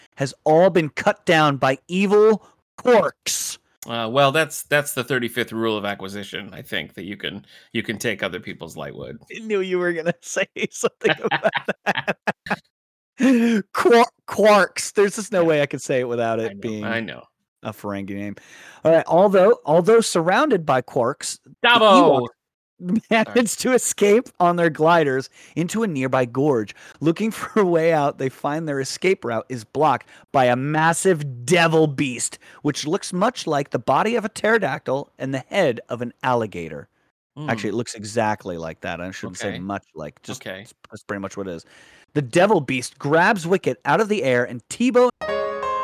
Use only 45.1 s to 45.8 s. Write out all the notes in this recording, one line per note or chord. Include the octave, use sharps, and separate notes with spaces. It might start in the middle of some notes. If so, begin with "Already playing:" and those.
D#5
G#3 C#5
C5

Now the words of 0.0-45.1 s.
has all been cut down by evil quarks. Uh, well, that's that's the 35th rule of acquisition. I think that you can you can take other people's lightwood. I knew you were gonna say something about that. Quar- quarks. There's just no Yeah. way I could say it without I it know, being I know. a Ferengi name. All right. Although although surrounded by quarks, Dabo. managed to escape on their gliders into a nearby gorge. Looking for a way out, they find their escape route is blocked by a massive devil beast, which looks much like the body of a pterodactyl and the head of an alligator. Actually, Hmm, it looks exactly like that. I shouldn't say much like. Just Okay. that's pretty much what it is. The devil beast grabs Wicket out of the air, and Teebo